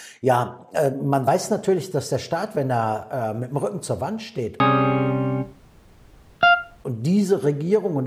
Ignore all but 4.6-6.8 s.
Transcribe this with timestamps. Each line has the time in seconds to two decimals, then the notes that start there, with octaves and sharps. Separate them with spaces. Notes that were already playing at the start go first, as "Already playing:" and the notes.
Already playing: C3 G3 C#4 G#4
6.43 F5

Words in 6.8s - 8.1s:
und diese Regierung und